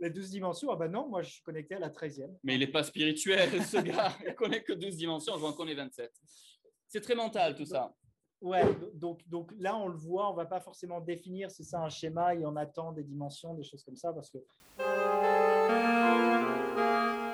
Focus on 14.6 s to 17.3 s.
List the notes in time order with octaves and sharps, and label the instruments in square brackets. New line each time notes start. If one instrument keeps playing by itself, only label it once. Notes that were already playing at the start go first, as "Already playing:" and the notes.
[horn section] G3 G#3 G#4 [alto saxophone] C5
[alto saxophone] A4
A#3
[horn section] B3 F4 A4
C3 G#4
[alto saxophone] A#3 [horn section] G#4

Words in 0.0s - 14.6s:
Les 12 dimensions, ah ben non, moi, je suis connecté à la 13e. Mais il n'est pas spirituel, ce gars. il ne connaît que 12 dimensions, je en connais 27. C'est très mental, tout ça. Ouais, donc, donc là, on le voit, on ne va pas forcément définir si c'est un schéma et on attend des dimensions, des choses comme ça, parce que,